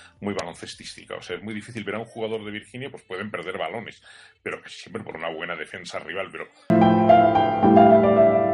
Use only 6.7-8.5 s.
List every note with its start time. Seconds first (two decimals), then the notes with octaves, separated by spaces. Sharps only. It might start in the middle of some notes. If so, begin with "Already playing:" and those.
Already playing: A2 F3 E5
6.81 G5
7.09 F5
7.35 G5
7.62 A2 G3 G5
7.76 F5
7.89 E5
8.03 D5
8.16 E5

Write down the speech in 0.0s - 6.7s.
muy baloncestística. O sea, es muy difícil ver a un jugador de Virginia, pues pueden perder balones, pero casi siempre por una buena defensa rival. Pero